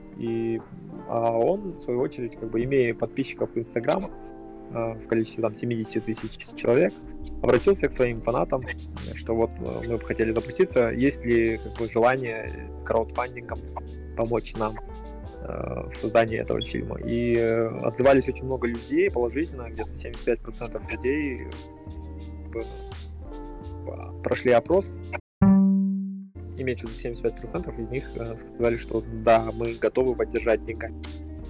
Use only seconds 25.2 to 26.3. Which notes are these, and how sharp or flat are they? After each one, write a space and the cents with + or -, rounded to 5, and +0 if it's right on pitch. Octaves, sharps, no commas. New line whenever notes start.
G3 -20